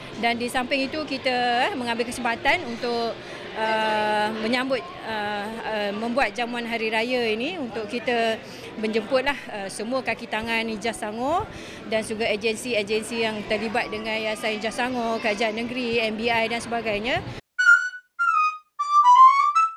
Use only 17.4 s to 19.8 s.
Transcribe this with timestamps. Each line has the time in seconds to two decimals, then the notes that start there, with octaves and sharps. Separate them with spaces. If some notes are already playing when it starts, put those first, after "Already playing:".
17.59 F#6
17.66 F6
17.74 F#6
18.19 F6
18.27 E6
18.34 D#6
18.79 D6
19.03 B5
19.15 C6
19.27 C#6
19.39 D6
19.55 E6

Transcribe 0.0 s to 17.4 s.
Dan di samping itu kita uh, mengambil kesempatan untuk uh, menyambut uh, uh, membuat jamuan hari raya ini untuk kita menjemputlah uh, semua kaki tangan Ijaz Sangor dan juga agensi-agensi yang terlibat dengan Yayasan Ijaz Sangor, Kerajaan Negeri, MBI dan sebagainya